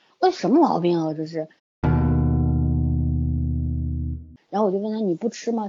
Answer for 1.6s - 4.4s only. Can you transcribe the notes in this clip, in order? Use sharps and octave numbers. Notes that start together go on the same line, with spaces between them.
D#2 B2